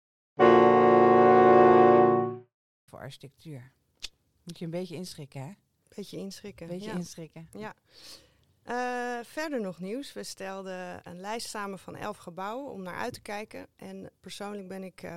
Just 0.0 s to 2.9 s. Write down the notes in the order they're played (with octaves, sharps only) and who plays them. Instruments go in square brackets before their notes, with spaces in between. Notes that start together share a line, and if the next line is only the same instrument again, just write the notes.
[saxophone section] A#2 D3 F3 F#4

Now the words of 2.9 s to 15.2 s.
voor architectuur. Moet je een beetje inschrikken, hè? Beetje inschrikken. Beetje ja. inschrikken. Ja. Uh, verder nog nieuws. We stelden een lijst samen van elf gebouwen om naar uit te kijken. En persoonlijk ben ik uh,